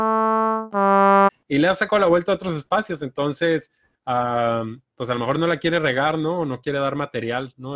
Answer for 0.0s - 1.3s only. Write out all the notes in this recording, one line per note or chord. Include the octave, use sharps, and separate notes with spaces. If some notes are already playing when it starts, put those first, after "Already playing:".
Already playing: A3
G3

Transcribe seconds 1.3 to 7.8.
y le ha sacado la vuelta a otros espacios. Entonces, pues a lo mejor no la quiere regar, ¿no? O no quiere dar material, ¿no?